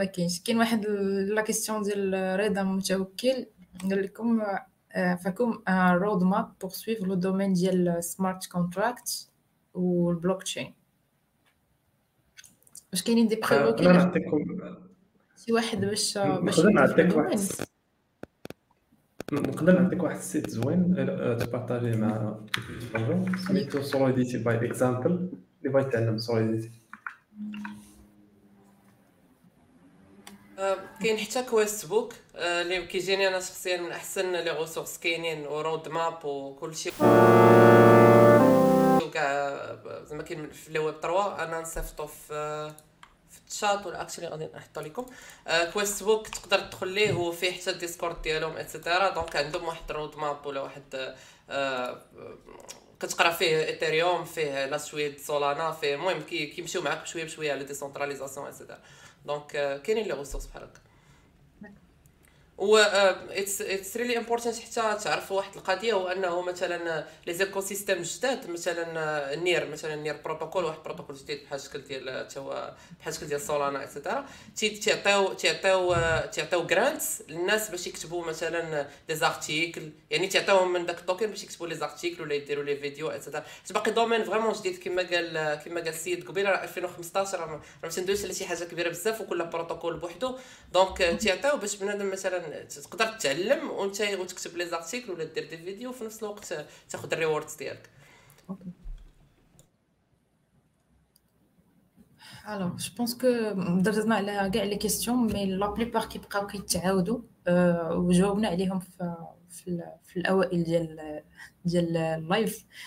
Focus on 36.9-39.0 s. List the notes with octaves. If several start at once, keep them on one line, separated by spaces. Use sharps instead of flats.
A#2 F#3 A3 D4
E3 G3 C4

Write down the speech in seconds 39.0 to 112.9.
وكاع زعما كاين في les web 3 أنا نصيفطو في في الشات ولا actually غادي نحطو لكم Questbook تقدر تدخل ليه وفيه حتى ال Discord ديالهم et cetera donc عندهم واحد roadmap ولا واحد كتقرا فيه Ethereum فيه la suite Solana فيه المهم كيمشيو معاك بشوية بشوية على décentralisation et cetera donc كاينين les ressources بحال هكا. و it's it's really important حتى تعرفوا واحد القضية هو أنه مثلا les écosystèmes جداد مثلا Near مثلا Near Protocol واحد بروتوكول جديد بحال الشكل ديال توا بحال الشكل ديال Solana et cetera تيعطيو تيعطيو تيعطيو grants للناس باش يكتبوا مثلا des articles يعني تعطيوهم من داك ال token باش يكتبوا les articles ولا يديروا les vidéos et cetera باقي domaine vraiment جديد كما قال كما قال السيد قبيلة 2015 راه ما تندويش على شي حاجة كبيرة بزاف وكل بروتوكول بوحدو. دونك تيعطيو باش بنادم مثلا تقدر تتعلم وانت وتكتب les articles ولا دير des vidéos وفي نفس الوقت تاخذ ال rewards ديالك. Alors je pense que درنا على كاع les questions mais la plupart كيبقاو كيتعاودوا وجاوبنا عليهم في في, في الأوائل ديال ديال ال live